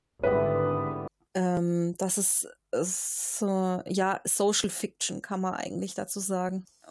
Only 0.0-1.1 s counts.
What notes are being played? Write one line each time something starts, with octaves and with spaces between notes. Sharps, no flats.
G#1 G#2 D3 E3 G3 B3 B4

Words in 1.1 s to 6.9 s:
Ähm, das ist so, ja, Social Fiction kann man eigentlich dazu sagen,